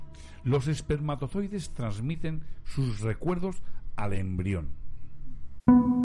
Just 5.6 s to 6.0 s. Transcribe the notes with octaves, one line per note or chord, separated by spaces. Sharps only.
B3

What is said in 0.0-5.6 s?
Los espermatozoides transmiten sus recuerdos al embrión.